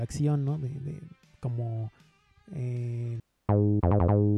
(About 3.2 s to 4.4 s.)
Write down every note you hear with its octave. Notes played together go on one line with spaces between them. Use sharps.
G#2
F2
G#2
F2
G#2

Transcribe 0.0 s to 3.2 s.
acción, ¿no? De, de- como eh,